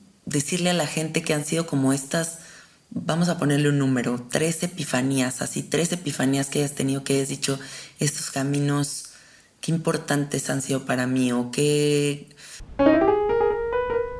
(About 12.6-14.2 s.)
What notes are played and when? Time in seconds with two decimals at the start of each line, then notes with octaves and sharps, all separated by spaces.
12.79 C#4
12.86 D#4
12.93 E4
13.01 G4
13.08 G#4
13.29 A#4
13.40 G#4
13.50 A#4
13.73 B4
13.90 A#4
13.94 B4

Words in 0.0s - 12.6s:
decirle a la gente que han sido como estas, vamos a ponerle un número, tres epifanías, así tres epifanías que hayas tenido, que hayas dicho, estos caminos, qué importantes han sido para mí o qué